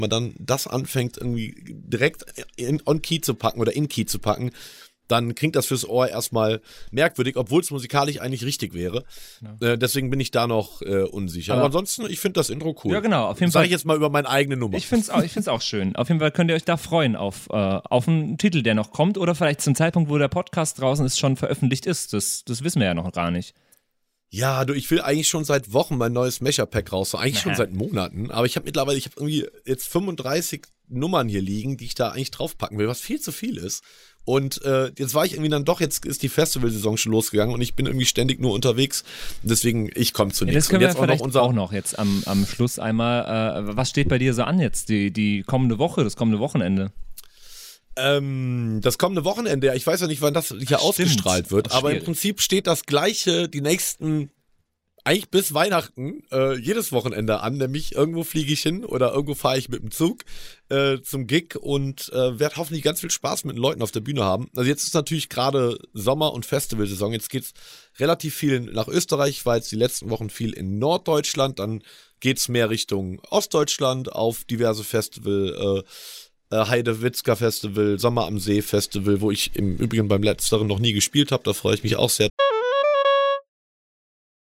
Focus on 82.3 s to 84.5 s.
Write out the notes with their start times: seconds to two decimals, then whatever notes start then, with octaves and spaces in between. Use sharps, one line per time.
82.39 C#5
82.51 A4
82.61 B4
82.72 C#5
82.83 D5
82.94 C#5
83.05 C#5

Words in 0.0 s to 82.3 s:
man dann das anfängt irgendwie direkt in, on Key zu packen oder in Key zu packen, dann klingt das fürs Ohr erstmal merkwürdig, obwohl es musikalisch eigentlich richtig wäre. Äh, deswegen bin ich da noch äh, unsicher. Aber, Aber- ansonsten, ich finde das Intro cool. Ja, genau, auf jeden Sag Fall. ich jetzt mal über meine eigene Nummer. Ich finde es auch, ich find's auch schön. Auf jeden Fall könnt ihr euch da freuen auf, äh, auf einen Titel, der noch kommt oder vielleicht zum Zeitpunkt, wo der Podcast draußen ist, schon veröffentlicht ist. Das, das wissen wir ja noch gar nicht. Ja, du, ich will eigentlich schon seit Wochen mein neues Mecha-Pack raus, so eigentlich schon seit Monaten. Aber ich habe mittlerweile, ich habe irgendwie jetzt 35 Nummern hier liegen, die ich da eigentlich draufpacken will, was viel zu viel ist. Und äh, jetzt war ich irgendwie dann doch, jetzt ist die Festivalsaison schon losgegangen und ich bin irgendwie ständig nur unterwegs. Deswegen, ich komme zu Ja, nichts. das können und wir jetzt vielleicht unser auch noch jetzt am, am Schluss einmal. Äh, was steht bei dir so an jetzt, die, die kommende Woche, das kommende Wochenende? Ähm, das kommende Wochenende, ich weiß ja nicht, wann das hier Stimmt. ausgestrahlt wird, Ach, aber im. Prinzip steht das gleiche die nächsten, eigentlich bis Weihnachten, äh, jedes Wochenende an, nämlich irgendwo fliege ich hin oder irgendwo fahre ich mit dem Zug äh, zum Gig und äh, werde hoffentlich ganz viel Spaß mit den Leuten auf der Bühne haben. Also jetzt ist natürlich gerade Sommer- und Festivalsaison, jetzt geht's relativ viel nach Österreich, war jetzt die letzten Wochen viel in Norddeutschland, dann geht's mehr Richtung Ostdeutschland auf diverse Festival, äh, äh, Heidewitzka Festival, Sommer am See Festival, wo ich im Übrigen beim letzteren noch nie gespielt habe. Da freue ich mich auch sehr